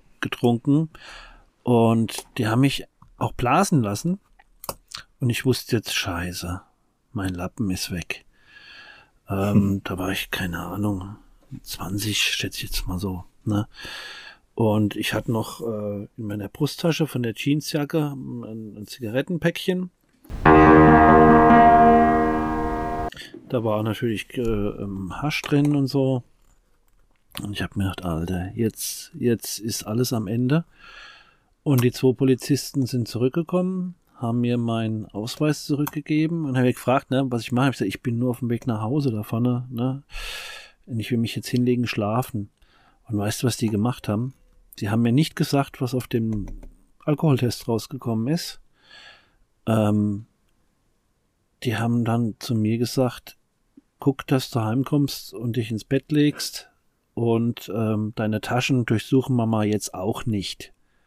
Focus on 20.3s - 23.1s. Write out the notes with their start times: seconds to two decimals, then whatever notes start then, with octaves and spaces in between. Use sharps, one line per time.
20.45 D#2
20.66 D#2
20.87 A#3
21.08 D#2
21.29 A#3
21.50 A#3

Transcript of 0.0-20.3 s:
getrunken. Und die haben mich auch blasen lassen. Und ich wusste jetzt, scheiße, mein Lappen ist weg. Ähm, hm. Da war ich, keine Ahnung, 20, schätze ich jetzt mal so. Ne? Und ich hatte noch äh, in meiner Brusttasche von der Jeansjacke ein, ein Zigarettenpäckchen